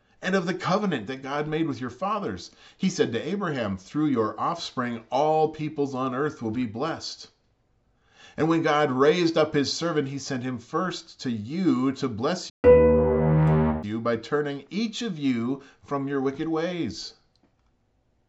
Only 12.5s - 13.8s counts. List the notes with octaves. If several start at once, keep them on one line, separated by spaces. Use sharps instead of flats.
D#2 B4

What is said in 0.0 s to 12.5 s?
and of the covenant that God made with your fathers. He said to Abraham, Through your offspring, all peoples on earth will be blessed. And when God raised up his servant, he sent him first to you to bless